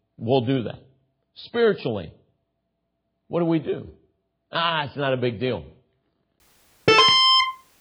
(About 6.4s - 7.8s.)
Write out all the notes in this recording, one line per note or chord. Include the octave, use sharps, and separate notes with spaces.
A4
C6
C6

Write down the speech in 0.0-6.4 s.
we'll do that. Spiritually, what do we do? Ah, it's not a big deal.